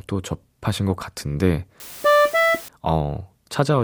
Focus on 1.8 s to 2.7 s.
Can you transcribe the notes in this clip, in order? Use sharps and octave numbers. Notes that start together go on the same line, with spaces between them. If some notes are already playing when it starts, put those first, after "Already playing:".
D5
E5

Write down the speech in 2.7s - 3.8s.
어, 찾아와